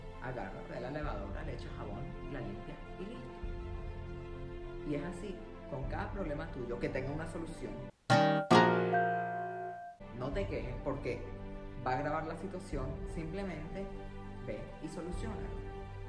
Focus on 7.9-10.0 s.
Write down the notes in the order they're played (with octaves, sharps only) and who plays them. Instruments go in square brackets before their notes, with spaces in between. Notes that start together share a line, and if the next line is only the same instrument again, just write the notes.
[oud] D#3 G3 C#4 [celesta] D5 G5 F6
[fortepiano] A#1 F3 D6 [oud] F#4 G#4 A#4 [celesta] F#5
[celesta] F5 G6